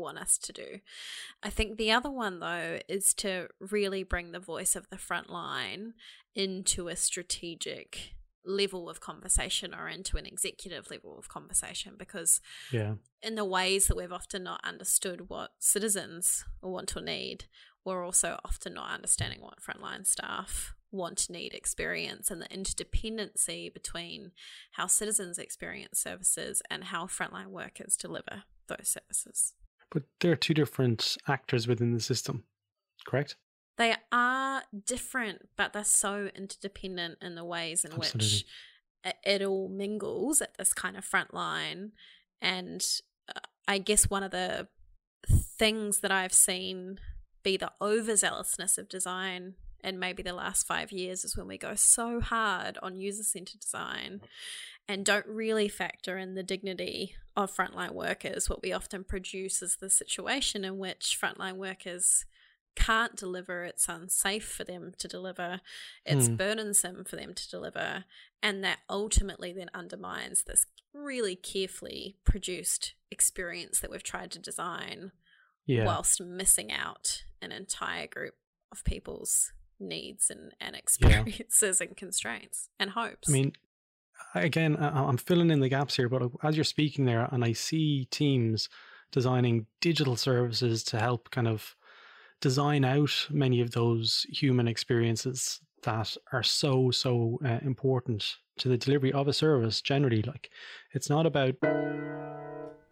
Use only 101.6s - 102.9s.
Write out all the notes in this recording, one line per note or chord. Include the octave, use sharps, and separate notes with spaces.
D3 E4 A#4 D#5 F#6 B6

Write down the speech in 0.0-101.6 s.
want us to do. I think the other one, though, is to really bring the voice of the front line into a strategic level of conversation or into an executive level of conversation because yeah. in the ways that we've often not understood what citizens want or need we're also often not understanding what frontline staff want need experience and the interdependency between how citizens experience services and how frontline workers deliver those services. But there are two different actors within the system correct they are different, but they're so interdependent in the ways in Absolutely. which it, all mingles at this kind of front line. And uh, I guess one of the things that I've seen be the overzealousness of design and maybe the last five years is when we go so hard on user centered design and don't really factor in the dignity of frontline workers. What we often produce is the situation in which frontline workers can't deliver, it's unsafe for them to deliver, it's mm. burdensome for them to deliver, and that ultimately then undermines this really carefully produced experience that we've tried to design yeah. whilst missing out an entire group of people's needs and, and experiences yeah. and constraints and hopes. I mean, again, I'm filling in the gaps here, but as you're speaking there, and I see teams designing digital services to help kind of design out many of those human experiences that are so so uh, important to the delivery of a service generally. Like it's not about